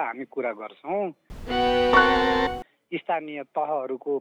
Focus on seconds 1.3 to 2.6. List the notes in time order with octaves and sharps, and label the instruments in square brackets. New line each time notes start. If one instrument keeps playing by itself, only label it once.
[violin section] B3 G5 [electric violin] F#4 F#5
[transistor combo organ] C4 A#4 A5 [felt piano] C#6 F#6